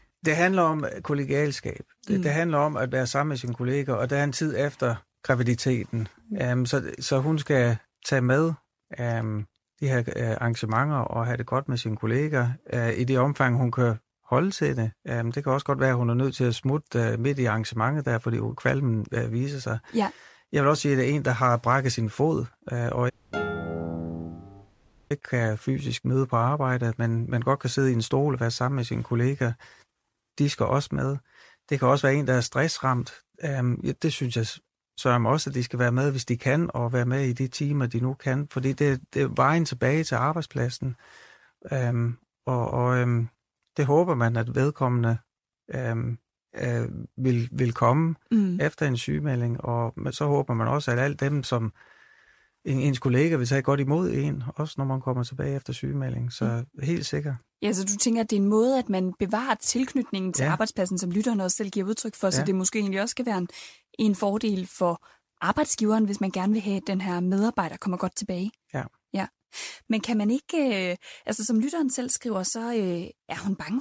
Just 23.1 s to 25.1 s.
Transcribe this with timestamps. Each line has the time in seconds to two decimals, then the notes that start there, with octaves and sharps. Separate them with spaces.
23.33 E2 G2 G#4 F5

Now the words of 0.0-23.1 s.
Det handler om kollegialskab. Det, mm. det handler om at være sammen med sine kolleger, og der er en tid efter graviditeten. Um, så, så hun skal tage med um, de her uh, arrangementer og have det godt med sine kolleger uh, i det omfang, hun kan holde til det. Um, det kan også godt være, at hun er nødt til at smutte uh, midt i arrangementet der, fordi kvalmen uh, viser sig. Ja. Jeg vil også sige, at det er en, der har brækket sin fod øh, og